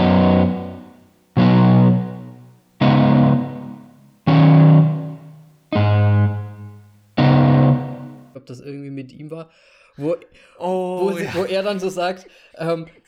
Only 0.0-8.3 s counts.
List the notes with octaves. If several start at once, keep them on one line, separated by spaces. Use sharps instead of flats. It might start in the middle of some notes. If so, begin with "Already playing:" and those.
Already playing: F#2 F#3 B3 D#4
B2 F#3 B3 D#4
C#3 G#3 B3 D#4
D#3 F#3 C#4
G#2 G#3 D#4
C#3 B3 D#4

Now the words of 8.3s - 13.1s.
ob das irgendwie mit ihm war. Wo, Oh, wo, sie, ja. wo er dann so sagt, ähm,